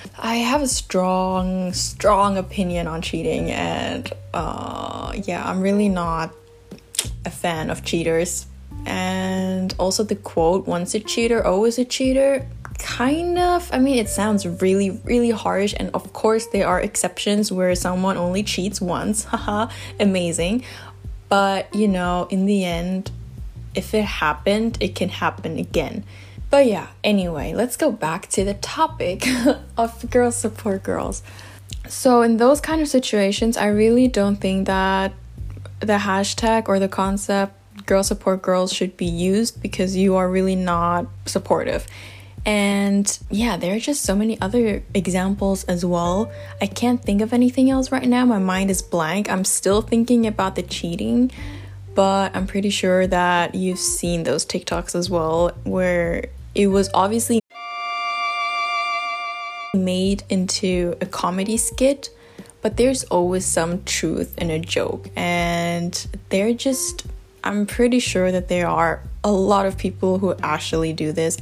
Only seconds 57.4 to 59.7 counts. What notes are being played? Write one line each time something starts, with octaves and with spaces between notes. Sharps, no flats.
F5 D6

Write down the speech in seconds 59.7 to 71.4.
made into a comedy skit, but there's always some truth in a joke. And they're just, I'm pretty sure that there are a lot of people who actually do this.